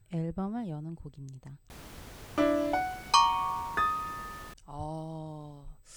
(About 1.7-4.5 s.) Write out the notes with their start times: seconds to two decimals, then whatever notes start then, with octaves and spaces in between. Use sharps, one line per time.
2.38 D4 E4
2.73 F#5
3.14 A#5 C#6 D6
3.77 D#6 A6